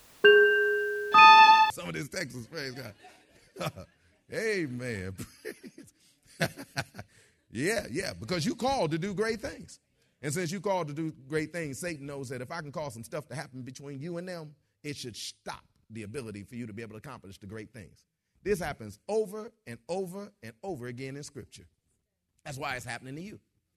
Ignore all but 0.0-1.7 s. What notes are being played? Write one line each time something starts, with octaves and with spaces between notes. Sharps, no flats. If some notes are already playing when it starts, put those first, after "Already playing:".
G#4 G6 F7
A5 D#6 D#7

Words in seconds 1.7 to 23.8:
some of this Texas. Praise God. Amen. yeah, yeah, because you called to do great things. And since you called to do great things, Satan knows that if I can cause some stuff to happen between you and them, it should stop the ability for you to be able to accomplish the great things. This happens over and over and over again in Scripture. That's why it's happening to you.